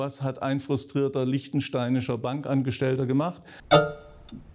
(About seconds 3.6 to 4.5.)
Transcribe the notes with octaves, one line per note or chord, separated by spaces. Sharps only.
A4 A#4 D5 D#5 F5 F#5